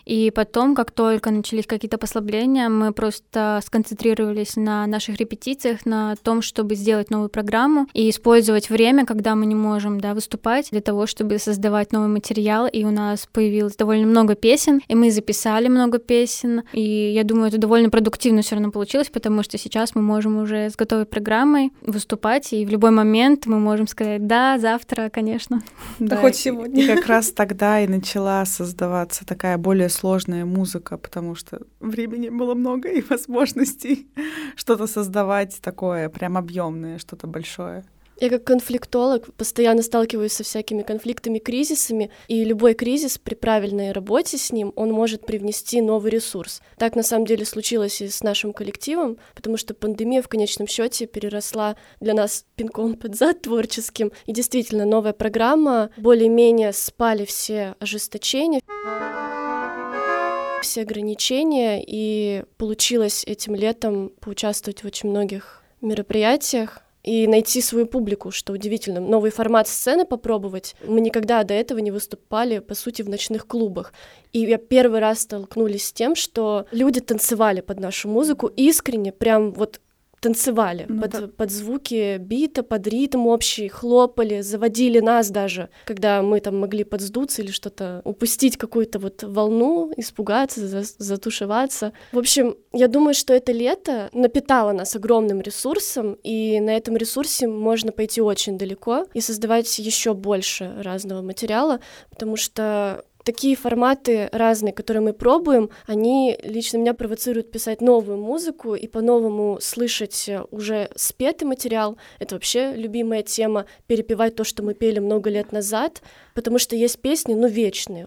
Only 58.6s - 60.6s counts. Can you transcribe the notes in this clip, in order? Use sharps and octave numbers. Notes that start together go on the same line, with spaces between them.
G#4
A3
D4 B4
D4
D4
B3
F4
B3
G#4 C#5
F4